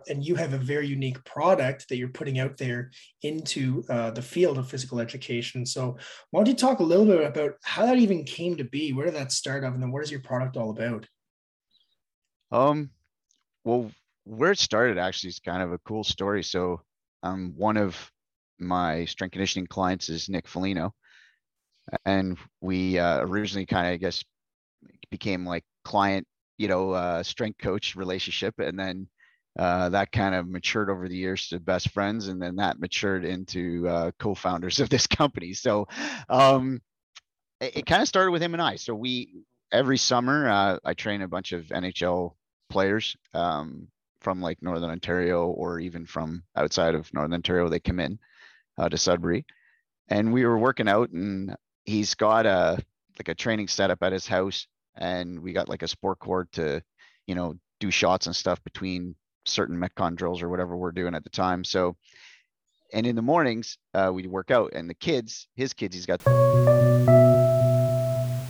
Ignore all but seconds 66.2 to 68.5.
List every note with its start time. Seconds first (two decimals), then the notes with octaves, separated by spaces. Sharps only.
66.26 B2 C#5
66.53 B2
66.67 D5
66.81 B2
67.08 B2 E5
67.35 B2
67.61 B2
67.88 B2
68.16 B2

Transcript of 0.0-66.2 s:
And you have a very unique product that you're putting out there into uh, the field of physical education. So, why don't you talk a little bit about how that even came to be? Where did that start off? And then what is your product all about? Um, well, where it started actually is kind of a cool story. So, um, one of my strength conditioning clients is Nick Foligno. And we uh, originally kind of, I guess, became like client you know uh, strength coach relationship and then uh, that kind of matured over the years to best friends and then that matured into uh, co-founders of this company. So um, it, it kind of started with him and i. So we every summer uh, i train a bunch of nhl players um, from like northern ontario or even from outside of northern ontario. They come in uh, to sudbury. And we were working out and he's got a like a training setup at his house and we got like a sport court to, you know, do shots and stuff between certain metcon drills or whatever we're doing at the time. So, and in the mornings, uh, we work out, and the kids, his kids, he's got